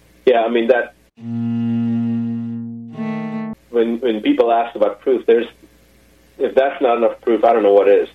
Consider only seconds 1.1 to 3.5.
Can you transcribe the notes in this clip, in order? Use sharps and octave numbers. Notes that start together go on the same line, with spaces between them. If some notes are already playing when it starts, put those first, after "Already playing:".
A#2 A#3
D#3 A3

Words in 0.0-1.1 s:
Yeah, I mean that